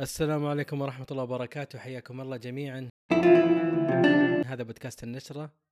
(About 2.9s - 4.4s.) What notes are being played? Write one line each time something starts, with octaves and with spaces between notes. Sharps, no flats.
F2 E4
E3 F4
E4
F2
E3
D2
C3 F3
D2 D4
C3 F3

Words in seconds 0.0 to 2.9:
السلام عليكم ورحمة الله وبركاته. حياكم الله جميعا.